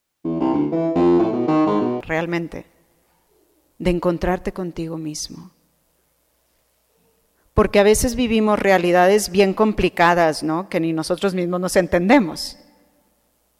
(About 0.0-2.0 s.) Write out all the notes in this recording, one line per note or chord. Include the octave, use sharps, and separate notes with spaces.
E2
C2
D2
E3
F2
A2
B2
D#3
G#2
B2